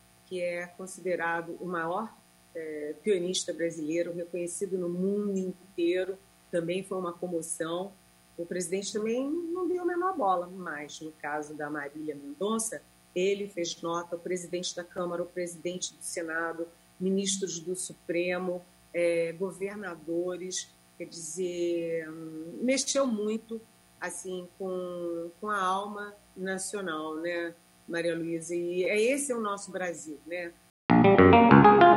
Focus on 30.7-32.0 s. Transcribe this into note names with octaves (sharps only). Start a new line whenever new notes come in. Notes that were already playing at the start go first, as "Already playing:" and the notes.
A#1
G3
F#2
A#3
C#2
G#4
F4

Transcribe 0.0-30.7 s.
que é considerado o maior é, pianista brasileiro, reconhecido no mundo inteiro, também foi uma comoção. O presidente também não deu a menor bola, mas no caso da Marília Mendonça, ele fez nota, o presidente da Câmara, o presidente do Senado, ministros do Supremo, é, governadores, quer dizer, mexeu muito assim com, com a alma nacional, né, Maria Luísa? E é esse é o nosso Brasil, né?